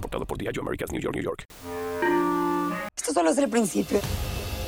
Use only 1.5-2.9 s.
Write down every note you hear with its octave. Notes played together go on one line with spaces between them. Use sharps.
F2
F3 D4 F4
F#3 G#3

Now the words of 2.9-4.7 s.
Esto solo es el principio.